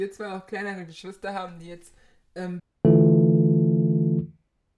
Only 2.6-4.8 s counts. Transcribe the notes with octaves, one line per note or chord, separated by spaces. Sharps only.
D3 E3 A3 F4 A4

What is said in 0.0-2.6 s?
wir zwei auch kleinere Geschwister haben, die jetzt ähm,